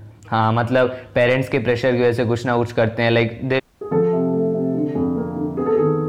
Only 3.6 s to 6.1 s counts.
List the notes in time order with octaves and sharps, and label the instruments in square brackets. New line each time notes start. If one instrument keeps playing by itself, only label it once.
[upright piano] G#4
F3 A4
C3
A3
C3
D3
F2
A#3
D3
B3 G#4
A4
D#3 G#4